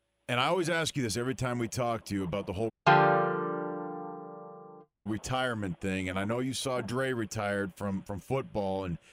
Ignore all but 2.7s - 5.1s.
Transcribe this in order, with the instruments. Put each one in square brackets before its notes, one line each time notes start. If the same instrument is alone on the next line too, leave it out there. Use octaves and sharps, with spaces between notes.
[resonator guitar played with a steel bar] D3 F3 G3 A#3 D4 G4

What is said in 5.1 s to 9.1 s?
retirement thing. And I know you saw Dre retired from from football and